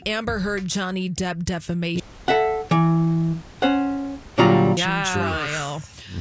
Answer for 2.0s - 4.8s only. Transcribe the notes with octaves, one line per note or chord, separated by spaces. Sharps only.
A4 E5 F#5
E3
C#4 C5 F#5
A#2 D3 F#3 G3 F4 A#5